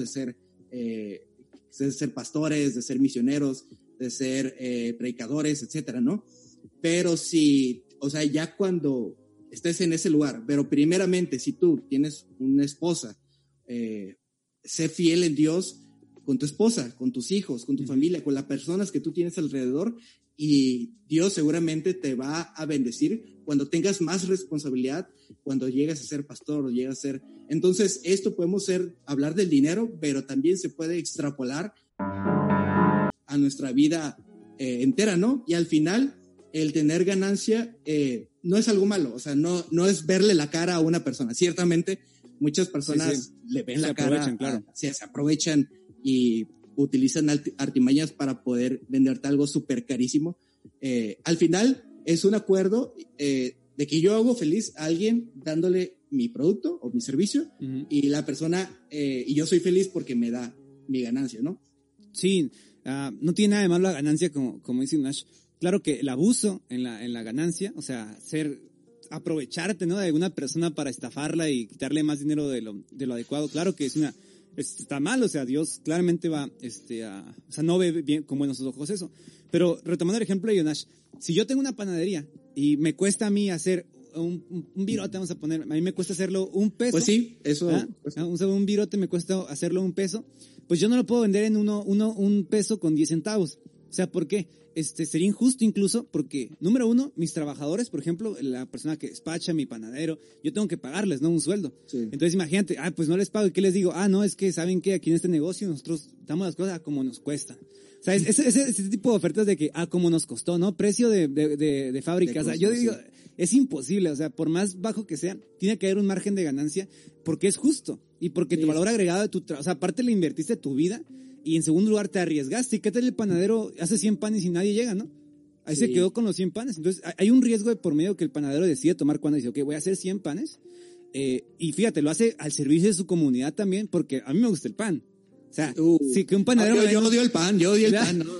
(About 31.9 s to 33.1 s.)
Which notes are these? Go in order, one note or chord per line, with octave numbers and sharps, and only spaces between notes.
G2
D3 F3 G#3
G2
D3 F3 G#3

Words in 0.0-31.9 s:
De ser, eh, de ser pastores, de ser misioneros, de ser eh, predicadores, etcétera, ¿no? Pero si, o sea, ya cuando estés en ese lugar, pero primeramente, si tú tienes una esposa, eh, sé fiel en Dios con tu esposa, con tus hijos, con tu familia, con las personas que tú tienes alrededor y Dios seguramente te va a bendecir cuando tengas más responsabilidad, cuando llegues a ser pastor o llegas a ser. Entonces, esto podemos ser, hablar del dinero, pero también se puede extrapolar